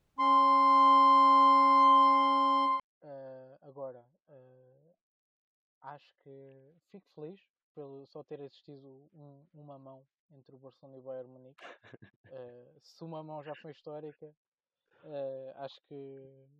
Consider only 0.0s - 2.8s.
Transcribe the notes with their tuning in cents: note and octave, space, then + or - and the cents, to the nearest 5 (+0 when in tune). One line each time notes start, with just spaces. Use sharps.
C#4 -10 C6 +0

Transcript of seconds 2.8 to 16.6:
Uh, agora, uh, acho que fico feliz pelo só ter existido um, uma mão entre o Barcelona e o Bayern Munique. Uh, se uma mão já foi histórica, acho que